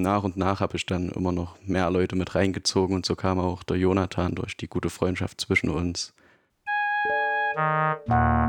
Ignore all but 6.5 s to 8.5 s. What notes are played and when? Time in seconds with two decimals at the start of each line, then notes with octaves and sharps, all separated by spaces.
6.67 G#5
7.05 A4 D5
7.56 D#3
8.08 D#2 A#2 F#5